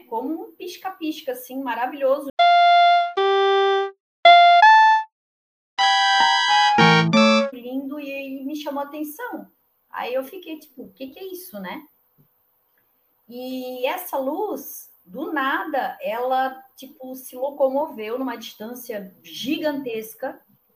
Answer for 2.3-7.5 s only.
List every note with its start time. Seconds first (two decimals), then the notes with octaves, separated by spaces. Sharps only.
2.39 F5
3.17 G4
4.25 F5
4.62 A5
5.79 G5 B5 G6 G#6
6.20 A#5
6.48 G#5
6.78 A2 E3 A#4 G5 C#6
7.13 A3 C#5 D6 E6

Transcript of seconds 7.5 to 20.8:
lindo, e, me chamou atenção. Aí eu fiquei tipo, o que, que é isso, né? E essa luz, do nada, ela tipo se locomoveu numa distância gigantesca